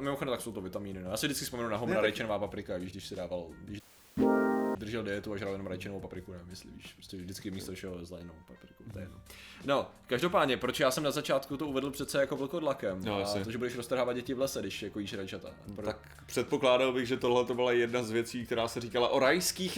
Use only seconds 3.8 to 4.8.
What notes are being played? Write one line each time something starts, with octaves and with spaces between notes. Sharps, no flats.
A3 C4 D#4 G4 A#4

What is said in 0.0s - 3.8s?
Mimochodem tak jsou to vitamíny. No. Já si vždycky vzpomenu na Homera Ne, tak- rajčenová paprika, víš, když si dával, když